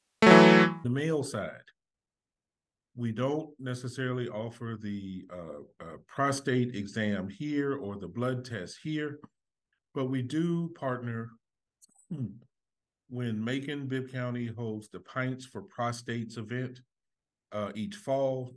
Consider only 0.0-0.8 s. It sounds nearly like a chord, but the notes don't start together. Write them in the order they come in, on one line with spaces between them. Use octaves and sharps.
A3 F#3 E3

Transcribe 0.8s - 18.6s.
the male side, we don't necessarily offer the uh, uh, prostate exam here or the blood test here, but we do partner hmm, when Macon Bibb County holds the Pints for Prostates event uh, each fall